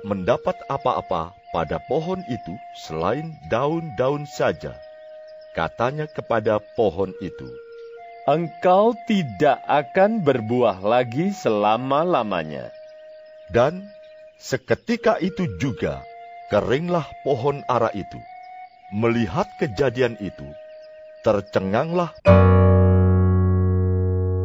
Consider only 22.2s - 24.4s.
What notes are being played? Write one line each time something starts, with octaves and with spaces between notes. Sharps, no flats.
F#2 B3 D5 D7 D#7